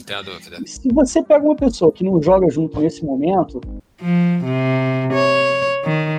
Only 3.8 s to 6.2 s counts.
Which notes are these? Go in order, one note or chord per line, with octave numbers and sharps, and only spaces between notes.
F3
C3
C#5
D#3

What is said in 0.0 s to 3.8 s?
Tem a dúvida. Se você pega uma pessoa que não joga junto nesse momento,